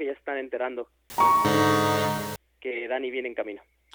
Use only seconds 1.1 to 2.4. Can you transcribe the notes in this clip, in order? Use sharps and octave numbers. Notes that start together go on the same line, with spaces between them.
A#5 C#6
G#2 D3 D#4